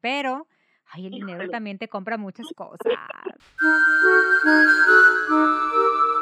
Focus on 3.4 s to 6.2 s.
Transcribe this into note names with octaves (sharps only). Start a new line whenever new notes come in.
D#4 F6 G6
F#4 A4
D#4 F#6 G#6
F6 G6
F#4 A4 E6 F#6
D#4 D6 E6
G4 A#4